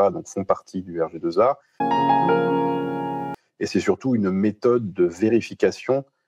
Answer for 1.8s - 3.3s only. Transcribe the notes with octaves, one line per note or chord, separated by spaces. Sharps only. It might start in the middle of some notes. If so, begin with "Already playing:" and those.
Already playing: C#3 F3 A#3 C#4 G#5
A#5
C#3
G#5
F3
A#4
C#4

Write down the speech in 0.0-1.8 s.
Donc font partie du RG2A.